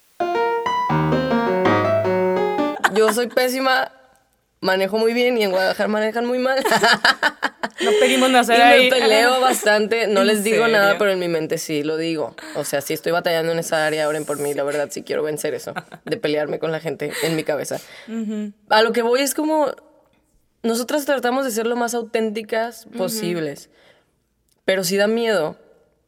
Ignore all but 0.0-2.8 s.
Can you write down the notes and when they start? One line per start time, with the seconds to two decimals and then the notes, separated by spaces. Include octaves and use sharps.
0.20 F4
0.35 A#4
0.66 B5
0.89 D#2
1.12 C4
1.31 A#3
1.46 F#3
1.65 G#2
1.85 E5
2.04 F#3
2.36 G#4
2.58 D4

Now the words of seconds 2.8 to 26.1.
yo soy pésima, manejo muy bien y en Guadalajara manejan muy mal. No pedimos nacer y ahí. me peleo bastante, no les digo nada, pero en mi mente sí lo digo. O sea, si estoy batallando en esa área, oren por mí, la verdad sí quiero vencer eso, de pelearme con la gente en mi cabeza. A lo que voy es como, nosotras tratamos de ser lo más auténticas posibles, pero sí da miedo